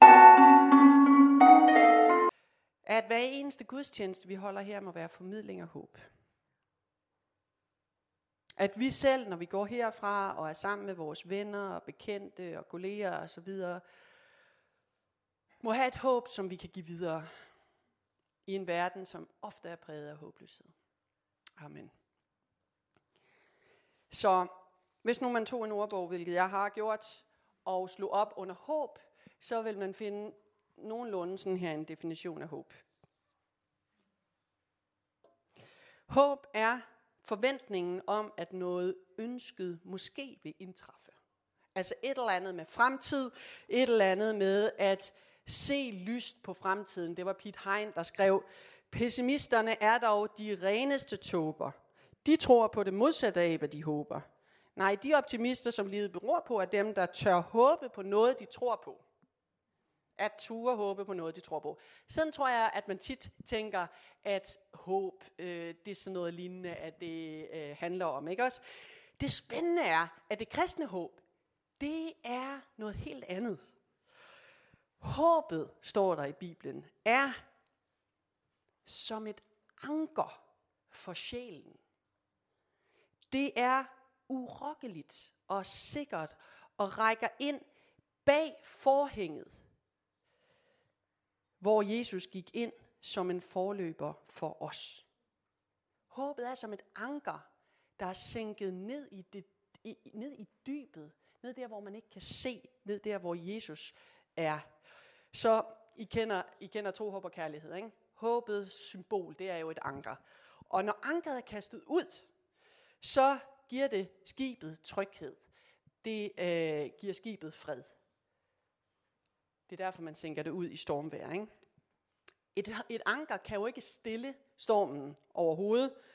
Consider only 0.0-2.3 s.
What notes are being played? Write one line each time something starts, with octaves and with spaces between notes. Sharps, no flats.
F#4 A5
C#4
C#4
C#4
D#4 F#5
D#5
A4 F5
F4